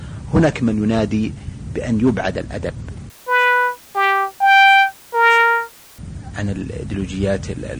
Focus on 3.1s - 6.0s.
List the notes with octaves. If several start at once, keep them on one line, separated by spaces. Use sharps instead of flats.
B4
G4
G5
A#4